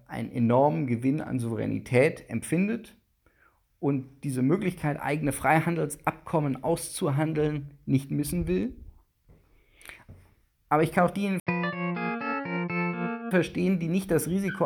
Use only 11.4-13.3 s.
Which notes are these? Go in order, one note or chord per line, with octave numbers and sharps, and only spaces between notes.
F3 B4
D5
F3 C#5
A#3 G#4
C#4 A4
F3 A#4
F3 A4
A#3